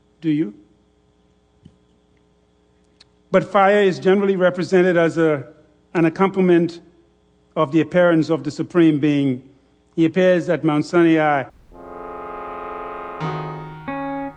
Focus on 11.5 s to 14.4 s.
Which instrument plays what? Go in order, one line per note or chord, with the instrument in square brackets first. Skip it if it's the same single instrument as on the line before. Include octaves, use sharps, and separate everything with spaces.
[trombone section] F2 A2 G#4
[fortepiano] D#3 F#4
[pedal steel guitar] C#4